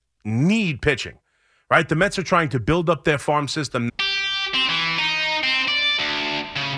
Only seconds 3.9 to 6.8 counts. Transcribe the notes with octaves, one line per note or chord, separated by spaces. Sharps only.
G4
C4
E3
D#4
C4
D5
D2
C#3